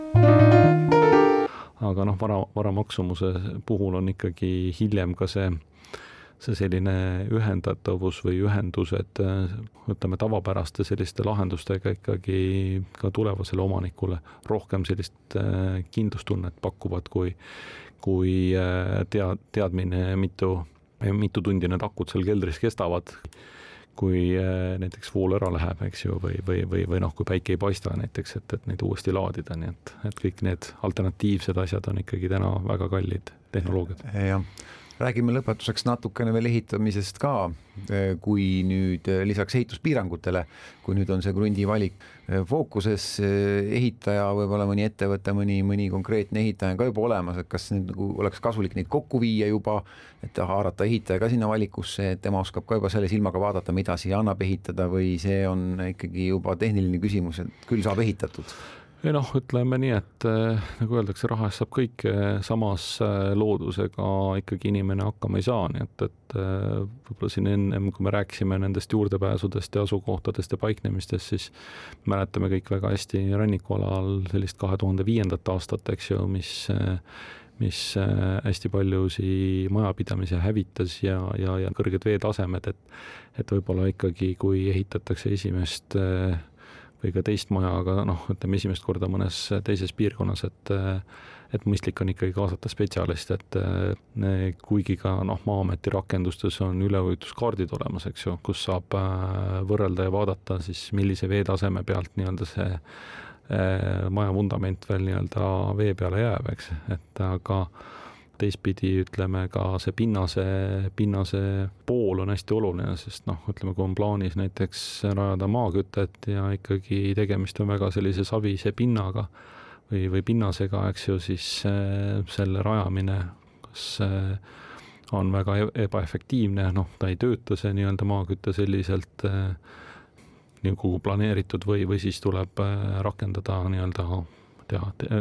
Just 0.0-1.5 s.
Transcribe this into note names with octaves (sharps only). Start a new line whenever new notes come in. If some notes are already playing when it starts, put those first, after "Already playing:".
Already playing: D#4
A2 F4
D4
D#4
A2 D#4
F4
D#3
D4 A#4
A4
D4 G4